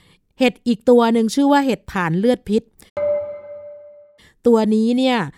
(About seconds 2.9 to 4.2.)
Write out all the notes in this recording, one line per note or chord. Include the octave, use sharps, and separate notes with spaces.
D5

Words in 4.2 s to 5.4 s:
ตัวนี้เนี่ย